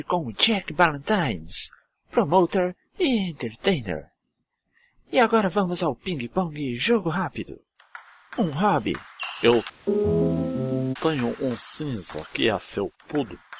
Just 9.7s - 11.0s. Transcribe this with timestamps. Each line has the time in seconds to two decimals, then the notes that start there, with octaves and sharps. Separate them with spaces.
9.87 G#3
10.04 E2
10.21 C4
10.37 C4
10.55 C3
10.71 C3